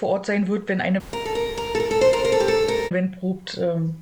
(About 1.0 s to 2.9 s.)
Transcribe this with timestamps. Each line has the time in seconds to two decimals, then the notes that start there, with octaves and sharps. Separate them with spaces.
1.13 A#4
1.25 A4
1.35 A#4
1.57 A#4
1.75 A4
1.80 A#4
1.91 A4
2.01 C5
2.13 A#4
2.25 A#4
2.32 A4
2.40 G4
2.48 A4
2.68 A#4